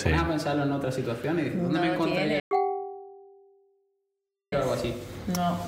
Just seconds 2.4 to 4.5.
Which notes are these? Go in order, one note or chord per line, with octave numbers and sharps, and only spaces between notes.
G4 F#5 G5